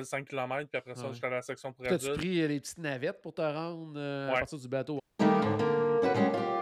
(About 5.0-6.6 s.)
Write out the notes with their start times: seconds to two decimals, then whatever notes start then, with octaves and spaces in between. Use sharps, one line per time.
5.19 D#3 G3 A3 A#3 D#4 G4
5.42 D#2 G#2 D3
5.59 D3 A#3
6.02 C#4 E4 F#4 B4
6.14 G3 G#3 C#4 E4 F#4
6.34 F4 G4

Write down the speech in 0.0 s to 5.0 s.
5 km, puis après ça, Ouais. j'étais à la section pour T'as-tu adultes. pris euh, les petites navettes pour te rendre euh, à partir du bateau?